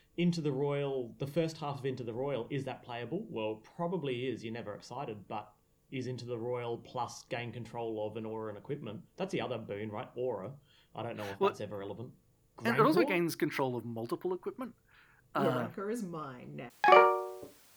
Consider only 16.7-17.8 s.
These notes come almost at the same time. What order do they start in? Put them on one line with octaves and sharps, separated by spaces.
G#5 F#4 D5 A#4